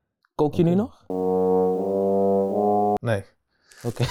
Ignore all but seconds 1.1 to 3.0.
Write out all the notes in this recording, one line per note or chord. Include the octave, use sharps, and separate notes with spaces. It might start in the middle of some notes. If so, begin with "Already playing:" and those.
Already playing: F#2
G2
G#2